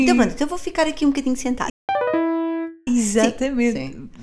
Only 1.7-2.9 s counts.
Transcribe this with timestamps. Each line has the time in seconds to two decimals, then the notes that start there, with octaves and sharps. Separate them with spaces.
1.89 G5
1.95 D5
2.01 B4
2.07 D#5
2.13 E4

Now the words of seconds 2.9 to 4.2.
Exatamente. sim.